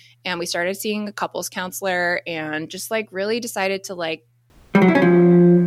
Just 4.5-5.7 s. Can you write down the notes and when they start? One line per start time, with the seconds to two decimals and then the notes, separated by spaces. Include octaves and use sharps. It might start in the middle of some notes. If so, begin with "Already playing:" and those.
4.75 G3
4.82 F#3
4.88 E4
4.95 C#4
5.02 F3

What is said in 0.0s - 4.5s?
and we started seeing a couples counselor and just like really decided to like